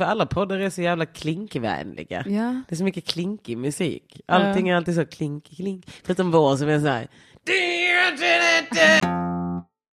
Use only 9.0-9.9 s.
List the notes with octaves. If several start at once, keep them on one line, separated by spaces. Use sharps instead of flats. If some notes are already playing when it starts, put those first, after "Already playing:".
F2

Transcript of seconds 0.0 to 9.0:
för alla poddar är så jävla klinkvänliga. Ja. Det är så mycket klinkig musik. Allting är alltid så klink, klink. Förutom vår som är så här. Vi!